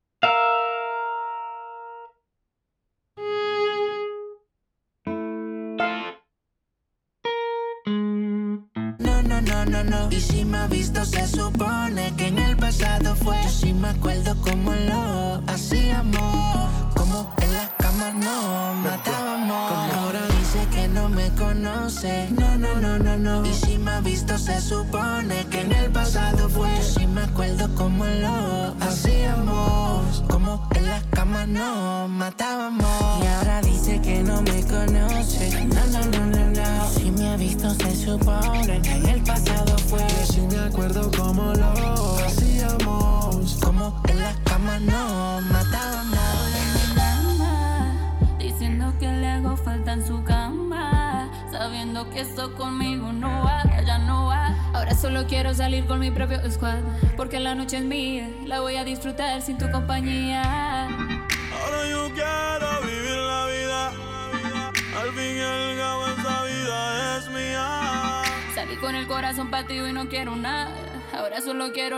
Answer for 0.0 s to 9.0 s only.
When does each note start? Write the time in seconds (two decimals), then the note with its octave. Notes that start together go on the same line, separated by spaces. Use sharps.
0.23 A#4 E5 F5
3.22 G#4
5.07 A3 E4
5.80 F4 A4 F5
7.25 A#4
7.87 G#3
8.76 A2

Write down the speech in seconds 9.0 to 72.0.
No, no, no, no, no. Y si me ha visto, se supone que en el pasado fue. Yo sí me acuerdo como lo hacíamos. Como en la cama no matábamos. Ahora dice que no me conoce. No, no, no, no, no. Y si me ha visto, se supone que en el pasado fue. Yo sí me acuerdo como lo hacíamos. Como en la cama no matábamos. Y ahora dice que no me conoce. No, no, no, no, no. Si me ha visto, se supone que en el pasado fue. Yo sí me acuerdo como lo hacíamos. Como en la cama no matábamos. Diciendo que le hago falta en su cama. Sabiendo que esto conmigo no va, ya no va. Ahora solo quiero salir con mi propio squad. Porque la noche es mía, la voy a disfrutar sin tu compañía. Ahora yo quiero vivir la vida. Al fin y al cabo esa vida es mía. Salí con el corazón partido y no quiero nada. Ahora solo quiero